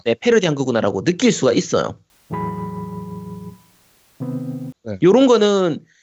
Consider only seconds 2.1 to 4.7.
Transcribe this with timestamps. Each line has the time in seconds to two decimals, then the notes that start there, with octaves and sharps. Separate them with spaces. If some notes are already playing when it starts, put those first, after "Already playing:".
2.30 E2 A2 E3 F#3 G#4 B5
4.20 C3 D#3 B3 C4